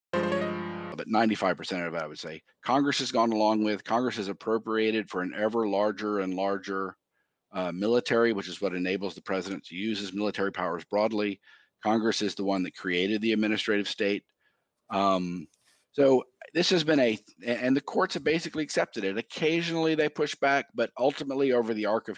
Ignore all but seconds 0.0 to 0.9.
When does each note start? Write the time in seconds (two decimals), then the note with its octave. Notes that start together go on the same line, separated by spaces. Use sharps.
0.13 G2 F3 G#3 C5
0.23 C5
0.32 C#5
0.41 D#5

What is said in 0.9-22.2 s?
of it, 95% of it, I would say, Congress has gone along with. Congress has appropriated for an ever larger and larger uh, military, which is what enables the president to use his military powers broadly. Congress is the one that created the administrative state. Um, so this has been a, and the courts have basically accepted it. Occasionally they push back, but ultimately over the arc of